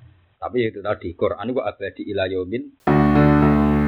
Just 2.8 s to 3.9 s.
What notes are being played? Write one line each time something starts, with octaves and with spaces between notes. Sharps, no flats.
D2 D4 F#4
D3
D2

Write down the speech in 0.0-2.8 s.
Tapi itu tadi Quran itu abadi ila yaumil